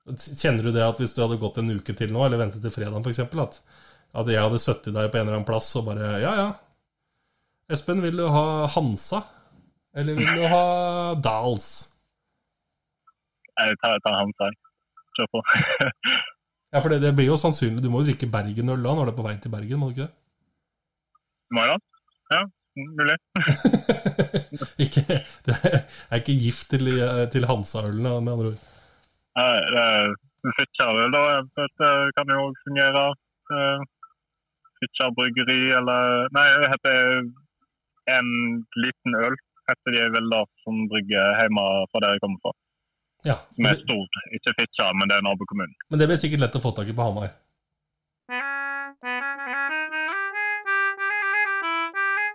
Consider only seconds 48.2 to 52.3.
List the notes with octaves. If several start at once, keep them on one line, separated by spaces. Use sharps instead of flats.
B3
C#4
B3
C#4
C#4
B3
C#4
D#4
D#4
E4
G4
G#4
G4
G4
G#4
G4
G#4
G4
E4
G4
G#4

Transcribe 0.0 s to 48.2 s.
Kjenner du det at hvis du hadde gått en uke til nå, eller ventet til fredag f.eks., at, at jeg hadde sittet der på en eller annen plass og bare Ja, ja, Espen, vil du ha Hansa? Eller vil du ha Dals? Jeg tar, tar Hansa. Kjør på. Ja, for det, det, blir jo sannsynlig Du må jo drikke Bergen-øl da når du er på vei til Bergen, må du ikke det? Må jeg da? Ja, mulig. ikke, det er ikke gift til, til Hansa-ølen, med andre ord? Nei, Fitjarøl da, det kan jo fungere. Fitjar bryggeri, eller Nei, det heter en liten øl. Heter de vel da, som brygger hjemme fra der jeg kommer fra. Ja. Som er stort. Ikke Fitjar, men det er nabokommunen. Men det blir sikkert lett å få tak i på Hamar?